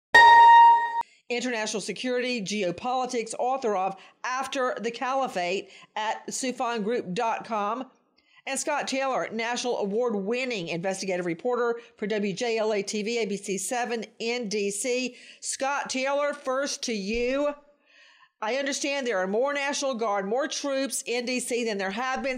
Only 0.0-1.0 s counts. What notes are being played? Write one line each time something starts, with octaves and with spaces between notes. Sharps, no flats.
A#5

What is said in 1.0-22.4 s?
international security, geopolitics, author of After the Caliphate at soufangroup.com. And Scott Taylor, national award winning investigative reporter for WJLA TV, ABC 7 in DC. Scott Taylor, first to you. I understand there are more National Guard, more troops in DC than there have been